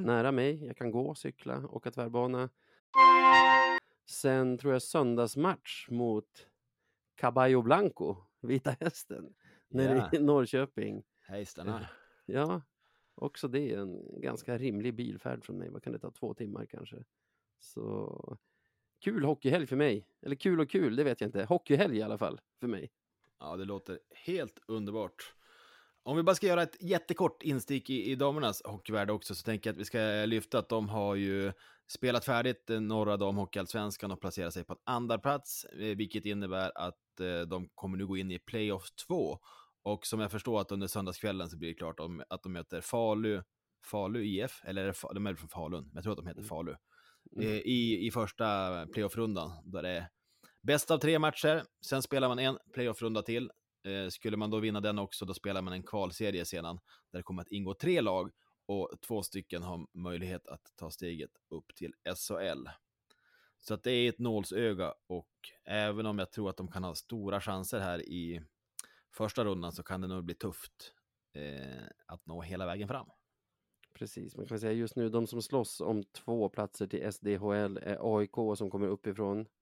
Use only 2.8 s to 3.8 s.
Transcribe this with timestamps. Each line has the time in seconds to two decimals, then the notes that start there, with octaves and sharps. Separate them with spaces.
2.96 C4 F4 C6
3.31 A#5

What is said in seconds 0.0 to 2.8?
nära mig. Jag kan gå, cykla, åka tvärbana.